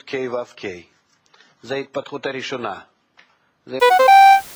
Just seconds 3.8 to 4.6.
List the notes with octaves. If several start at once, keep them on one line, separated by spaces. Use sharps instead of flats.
B4
F#5
C5
G5